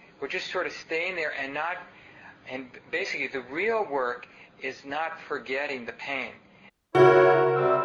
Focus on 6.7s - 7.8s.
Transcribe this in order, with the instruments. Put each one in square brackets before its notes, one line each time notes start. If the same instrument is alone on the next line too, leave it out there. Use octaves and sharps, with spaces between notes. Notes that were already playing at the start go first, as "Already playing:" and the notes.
[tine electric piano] C#3 [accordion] E4 C#5 [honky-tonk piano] F#4 [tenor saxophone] A#4
[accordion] C3 G3 [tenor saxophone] C4 [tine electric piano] E6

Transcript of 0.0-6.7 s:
we're just sort of staying there and not, and basically the real work is not forgetting the pain.